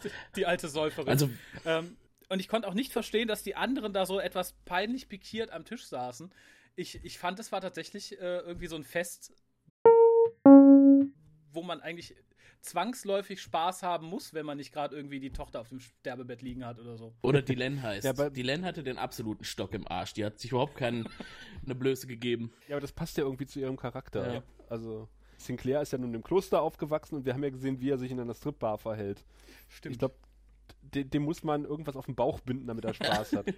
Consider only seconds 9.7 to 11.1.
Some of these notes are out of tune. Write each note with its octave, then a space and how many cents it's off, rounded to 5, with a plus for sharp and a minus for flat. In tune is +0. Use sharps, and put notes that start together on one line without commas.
A#4 -25
C#4 -10